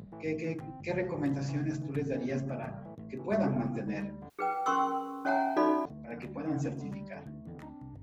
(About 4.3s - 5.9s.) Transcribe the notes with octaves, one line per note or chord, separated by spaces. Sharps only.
G#4 B4 G5
C#4 A#4 G5 C6 C#6 E6
C#4 C#5 E5 F#5 G#5 A#5
D#4 F#4 A4 D5 E5 B5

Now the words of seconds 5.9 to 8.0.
para que puedan certificar?